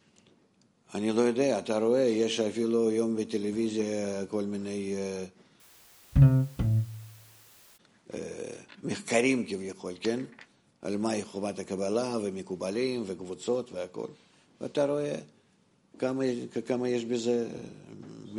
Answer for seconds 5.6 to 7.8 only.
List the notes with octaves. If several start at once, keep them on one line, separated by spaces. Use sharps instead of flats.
C#3
C3
A2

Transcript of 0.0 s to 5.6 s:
אני לא יודע, אתה רואה, יש אפילו היום בטלוויזיה כל מיני אה,